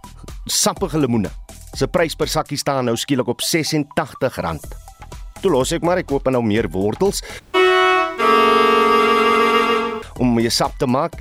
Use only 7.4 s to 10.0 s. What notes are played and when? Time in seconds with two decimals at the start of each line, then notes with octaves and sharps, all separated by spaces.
7.55 E4 F#4
8.20 F#2 A3 A#3 G#4